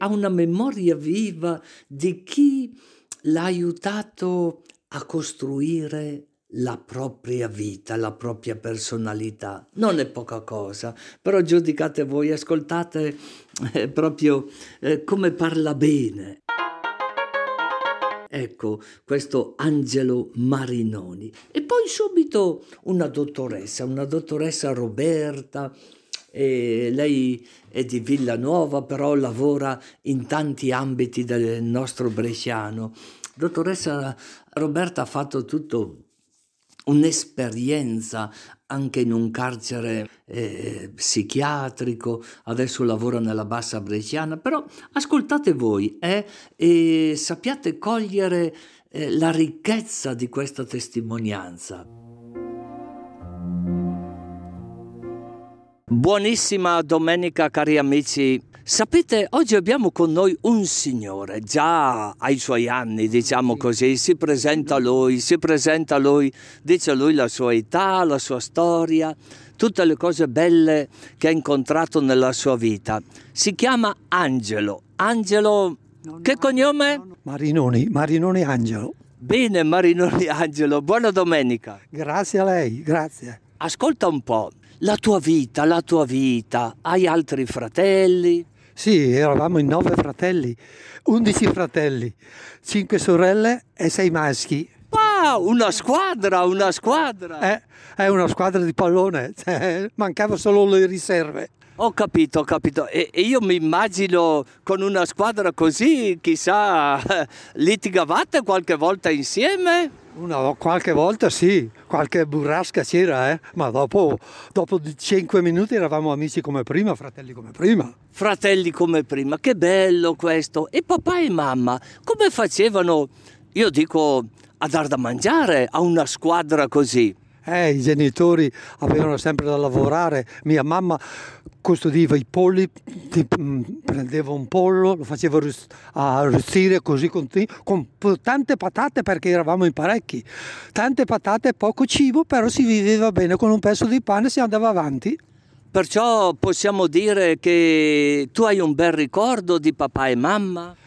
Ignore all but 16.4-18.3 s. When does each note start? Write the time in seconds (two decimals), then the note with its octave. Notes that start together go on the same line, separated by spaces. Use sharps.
16.49 A#4
16.58 E3 F4 G#4
16.84 G#3 G4 A#4
17.00 G#4 C5
17.09 G#3
17.17 A#4 C#5
17.34 G#3 C#5
17.47 C5
17.59 E3 A#4
17.70 G#4 C5
17.81 C5
17.85 G#3 A#4 C#5
18.02 G#4 C5
18.11 G#3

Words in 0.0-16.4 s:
una memoria viva di chi l'ha aiutato a costruire la propria vita, la propria personalità. Non è poca cosa, però giudicate voi, ascoltate eh, proprio eh, come parla bene,